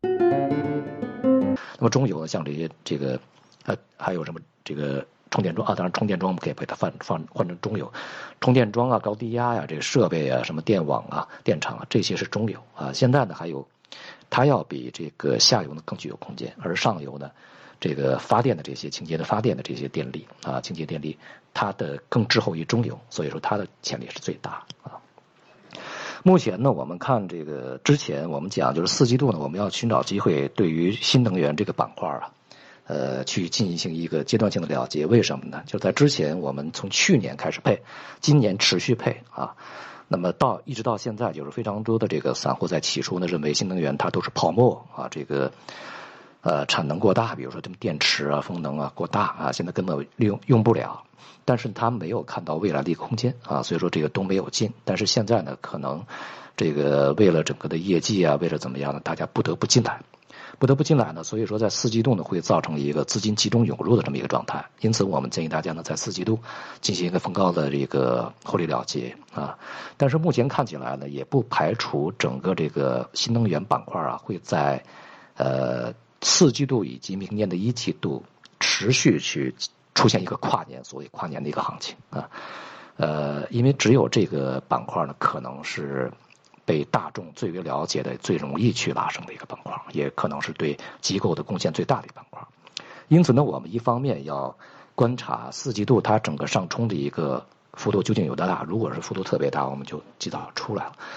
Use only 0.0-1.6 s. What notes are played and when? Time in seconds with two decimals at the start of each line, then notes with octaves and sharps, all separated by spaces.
0.04 F#4
0.20 F4
0.31 C#3
0.51 D3
0.64 D3
0.87 D5
1.02 B3
1.24 C4
1.41 G2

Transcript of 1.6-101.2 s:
那么中游呢，像这些这个呃还有什么这个充电桩啊，当然充电桩我们可以把它放放换成中游，充电桩啊、高低压呀、这个设备啊、什么电网啊、电厂啊，这些是中游啊。现在呢，还有它要比这个下游呢更具有空间，而上游呢，这个发电的这些清洁的发电的这些电力啊，清洁电力它的更滞后于中游，所以说它的潜力是最大啊。目前呢，我们看这个之前我们讲就是四季度呢，我们要寻找机会，对于新能源这个板块啊，呃，去进行一个阶段性的了结。为什么呢？就在之前，我们从去年开始配，今年持续配啊，那么到一直到现在，就是非常多的这个散户在起初呢，认为新能源它都是泡沫啊，这个呃产能过大，比如说这么电池啊、风能啊过大啊，现在根本利用用不了。但是他没有看到未来的一个空间啊，所以说这个都没有进。但是现在呢，可能这个为了整个的业绩啊，为了怎么样呢，大家不得不进来，不得不进来呢。所以说在四季度呢，会造成一个资金集中涌入的这么一个状态。因此，我们建议大家呢，在四季度进行一个逢高的这个获利了结啊。但是目前看起来呢，也不排除整个这个新能源板块啊，会在呃四季度以及明年的一季度持续去。出现一个跨年，所谓跨年的一个行情啊，呃，因为只有这个板块呢，可能是被大众最为了解的、最容易去拉升的一个板块，也可能是对机构的贡献最大的一个板块。因此呢，我们一方面要观察四季度它整个上冲的一个幅度究竟有多大。如果是幅度特别大，我们就及早出来了；